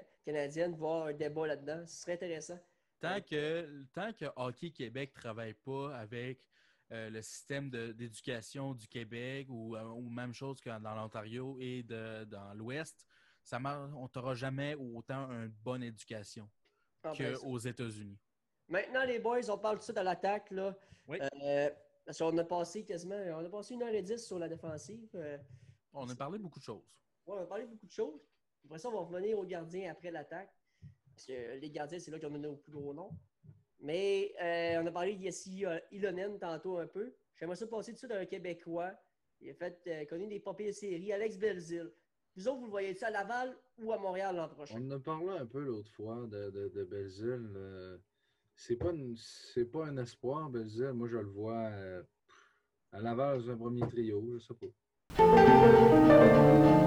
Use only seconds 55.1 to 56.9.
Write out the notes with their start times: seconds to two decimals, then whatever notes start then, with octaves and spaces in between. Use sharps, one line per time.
55.19 F3 A4
55.33 A#3 G4
55.47 C3 A4
55.63 A#3 A#4
55.77 A#2
55.92 D#4
56.06 D3 D5
56.21 A3 C5
56.36 D3
56.50 D#4
56.65 F3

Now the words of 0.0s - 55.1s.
canadienne, voir un débat là-dedans. Ce serait intéressant. Tant que, tant que Hockey Québec ne travaille pas avec euh, le système d'éducation du Québec ou, euh, ou, même chose que dans l'Ontario et de, dans l'Ouest, on n'aura jamais autant une bonne éducation ah, ben, qu'aux États-Unis. Maintenant, les boys, on parle tout de suite à l'attaque. Euh, parce qu'on a passé quasiment on a passé une heure et dix sur la défensive. on a parlé beaucoup de choses. Oui, on a parlé beaucoup de choses. Après ça, on va revenir aux gardiens après l'attaque. Parce que les gardiens, c'est là qu'on a nos plus gros noms. Mais euh, on a parlé d'Yessi euh, Ilonen tantôt un peu. J'aimerais ça passer tout de suite à un Québécois. Il a fait euh, connu des papiers de série, Alex Belzil. Vous autres, vous le voyez-tu à Laval ou à Montréal l'an prochain? On en a parlé un peu l'autre fois de, de, de Belzil. c'est pas, pas un espoir, Belzil. Moi, je le vois à Laval dans un premier trio, je sais pas.